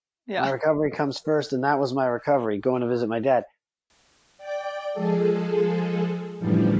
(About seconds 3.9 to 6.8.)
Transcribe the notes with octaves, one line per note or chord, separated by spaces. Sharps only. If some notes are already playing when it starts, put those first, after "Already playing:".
D5 G5 D6
F3 G#3 G#4 A4
F#2 A2 D3 E3 F3 G3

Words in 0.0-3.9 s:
My yeah. recovery comes first, and that was my recovery, going to visit my dad.